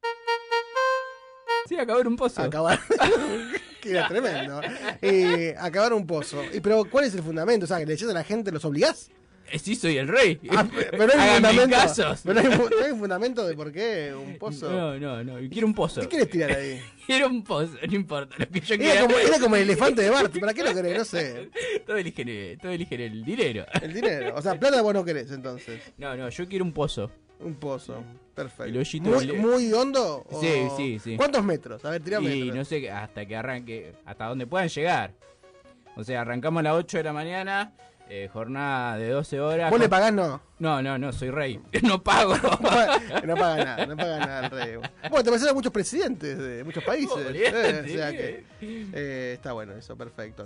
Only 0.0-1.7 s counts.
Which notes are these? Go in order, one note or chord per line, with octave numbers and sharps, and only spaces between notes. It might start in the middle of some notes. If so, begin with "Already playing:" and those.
A#4
A#4
A#4
C5
A#4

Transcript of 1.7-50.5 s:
Sí, acabar un pozo. Acabar. que era tremendo. Eh, acabar un pozo. ¿Y pero cuál es el fundamento? O sea, que le echas a la gente, ¿los obligás? Sí, soy el rey. Ah, pe- pero hay fundamento. casos. Pero hay, hay fundamento de por qué un pozo. No, no, no. Quiero un pozo. ¿Qué quieres tirar ahí? Quiero un pozo, no importa lo que yo Era quiera. como, era como el elefante de Bart. ¿Para qué lo querés? No sé. Todos eligen, todos eligen el dinero. El dinero. O sea, plata vos no querés entonces. No, no, yo quiero un pozo. Un pozo. Perfecto. ¿Muy, muy hondo? o- Sí, sí, sí. ¿Cuántos metros? A ver, Y metros. no sé, hasta que arranque, hasta donde puedan llegar. O sea, arrancamos a las 8 de la mañana, eh, jornada de 12 horas. ¿Vos le pagás? No. No, no, no, soy rey. No pago. no paga nada, no paga nada el rey. Bueno, te parecen a muchos presidentes de muchos países. Eh, o sea que eh, está bueno eso, perfecto.